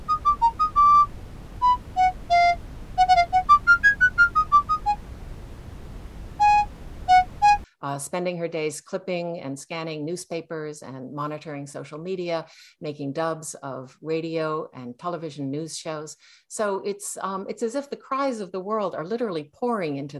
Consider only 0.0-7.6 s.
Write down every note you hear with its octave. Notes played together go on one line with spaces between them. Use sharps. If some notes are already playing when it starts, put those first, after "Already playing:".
D#6
D6
A#5
D#6
D6
B5
F#5
F5
F#5
F#5
F5
F#5
D6
F6
G#6
F#6
F6
D#6
D6
D#6
G#5
G#5
F#5
G#5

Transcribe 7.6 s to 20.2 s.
uh, spending her days clipping and scanning newspapers and monitoring social media, making dubs of radio and television news shows. So it's, um, it's as if the cries of the world are literally pouring into